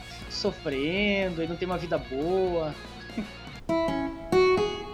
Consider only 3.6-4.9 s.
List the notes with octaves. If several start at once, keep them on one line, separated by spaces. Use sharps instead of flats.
E4
C#4
F#4
G#4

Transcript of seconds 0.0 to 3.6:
sofrendo, ele não tem uma vida boa.